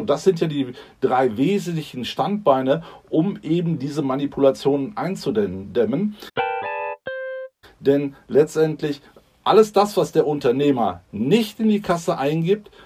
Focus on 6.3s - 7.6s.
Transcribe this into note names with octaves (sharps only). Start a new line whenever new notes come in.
A#4 B4 G5 A5
G#4 B4 D5 G#5 A5
C5